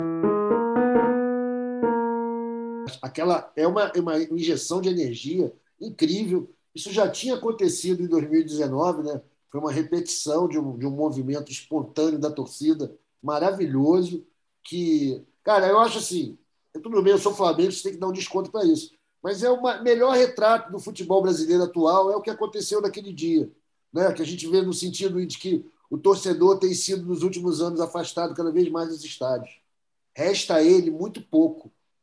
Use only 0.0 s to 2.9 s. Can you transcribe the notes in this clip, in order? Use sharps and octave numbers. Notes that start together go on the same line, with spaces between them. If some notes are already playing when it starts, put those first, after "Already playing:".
Already playing: E3
G#3
A#3
B3
A#3
B3
A#3